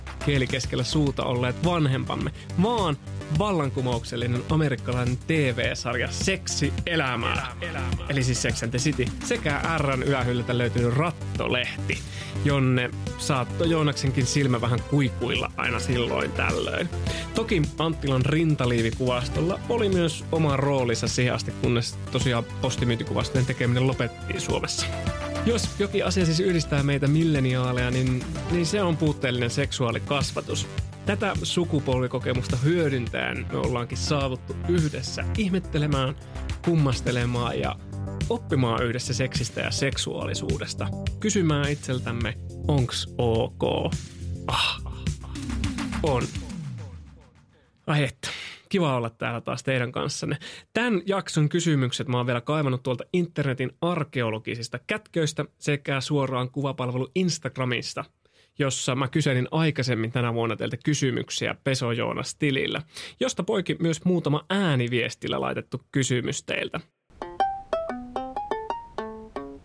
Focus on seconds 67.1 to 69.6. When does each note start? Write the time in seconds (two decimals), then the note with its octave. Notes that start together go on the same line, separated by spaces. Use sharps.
67.22 F3
67.40 G5
67.73 E5
67.89 B3
68.16 C4
68.36 G#5
68.51 A4
68.70 A#5
68.98 A3
69.36 C#3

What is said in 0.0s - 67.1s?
kieli keskellä suuta olleet vanhempamme, vaan vallankumouksellinen amerikkalainen TV-sarja Seksi elämää. elämää. Eli siis Sex and the City. Sekä Rn ylähyllyltä löytynyt Rattolehti, jonne saattoi Joonaksenkin silmä vähän kuikuilla aina silloin tällöin. Toki Anttilan rintaliivikuvastolla oli myös oma roolinsa siihen asti, kunnes tosiaan postimyyntikuvastojen tekeminen lopettiin Suomessa. Jos jokin asia siis yhdistää meitä milleniaaleja, niin, niin se on puutteellinen seksuaalikasvatus. Tätä sukupolvikokemusta hyödyntäen me ollaankin saavuttu yhdessä ihmettelemään, kummastelemaan ja oppimaan yhdessä seksistä ja seksuaalisuudesta. Kysymään itseltämme, onks ok? Ah, on. Ai että. Kiva olla täällä taas teidän kanssanne. Tämän jakson kysymykset mä oon vielä kaivannut tuolta internetin arkeologisista kätköistä sekä suoraan kuvapalvelu Instagramista, jossa mä kyselin aikaisemmin tänä vuonna teiltä kysymyksiä Peso Joonas tilillä, josta poiki myös muutama ääniviestillä laitettu kysymys teiltä.